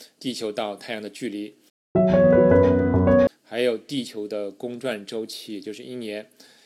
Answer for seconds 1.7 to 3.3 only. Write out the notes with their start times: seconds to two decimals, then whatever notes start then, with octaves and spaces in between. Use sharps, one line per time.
1.95 F#3 E5
2.09 E2 C#5
2.24 B3
2.32 F#3 B4
2.51 F#2 B4
2.65 B3
2.79 B3
2.94 F#2
3.07 B3 C#5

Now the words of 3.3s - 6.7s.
还有地球的公转周期，就是一年。